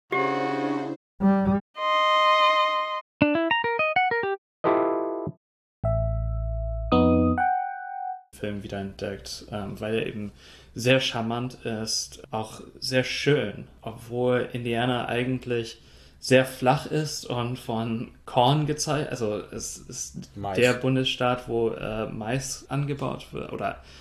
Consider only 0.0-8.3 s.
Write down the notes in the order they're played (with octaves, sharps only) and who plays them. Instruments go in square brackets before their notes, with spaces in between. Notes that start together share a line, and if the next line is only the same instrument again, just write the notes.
[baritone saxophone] C#3 [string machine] D4 E4 C5 [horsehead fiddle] F#4 [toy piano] G4
[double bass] G3
[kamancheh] D#5 C6
[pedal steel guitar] D4
E4
A#5
A#4
D#5
F#5
A#4
G4
[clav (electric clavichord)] E4 F4 G4 A4 B4 D#5
[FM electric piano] A1 E5
F2 B3 D#4 D#6
F#5 G5